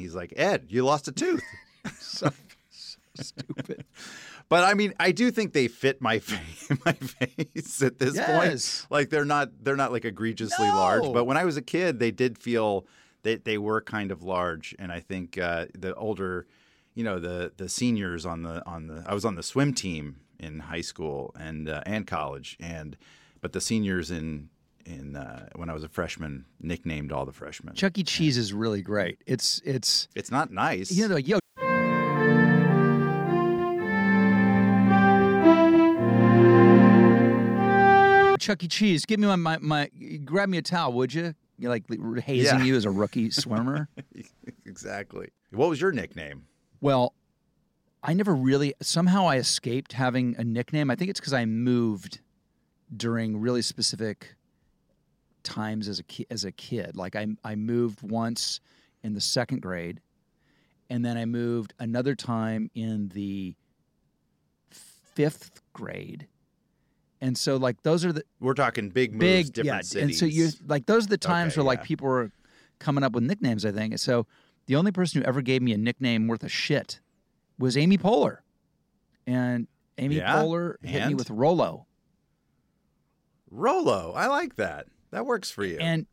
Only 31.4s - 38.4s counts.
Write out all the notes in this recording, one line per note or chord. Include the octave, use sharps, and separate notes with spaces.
D3 F3 A#3 C5
A4
G4
F4
A2 G3 C4 A4
G4
E4
A#2 G3 C4 F4
G4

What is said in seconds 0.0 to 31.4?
he's like, "Ed, you lost a tooth." so, so stupid. But I mean, I do think they fit my fa- my face at this Yes. point. Like they're not they're not like egregiously No. large. But when I was a kid, they did feel they they were kind of large. And I think uh, the older, you know, the the seniors on the on the I was on the swim team in high school and uh, and college, and but the seniors in in uh, when I was a freshman nicknamed all the freshmen. Chuck E. Cheese is really great. It's it's It's not nice. you know they're like, yo